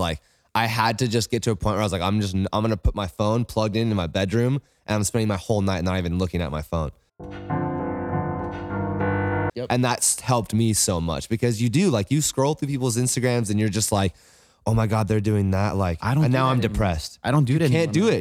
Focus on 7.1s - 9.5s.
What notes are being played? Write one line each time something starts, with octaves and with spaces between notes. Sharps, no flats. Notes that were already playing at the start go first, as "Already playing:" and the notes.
G1
F2 D3
G1
F2 D3
G1
G2 D#3
G1
D#3